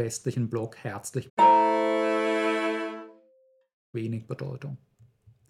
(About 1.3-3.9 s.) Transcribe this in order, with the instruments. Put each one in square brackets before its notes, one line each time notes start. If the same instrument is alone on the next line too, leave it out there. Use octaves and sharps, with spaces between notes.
[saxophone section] A3 E4 [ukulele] C5 A#5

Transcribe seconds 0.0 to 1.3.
westlichen Block herzlich